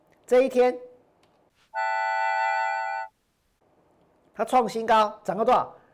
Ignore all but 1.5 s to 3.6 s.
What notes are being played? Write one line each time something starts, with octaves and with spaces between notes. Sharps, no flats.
E5 G5 A5 F#6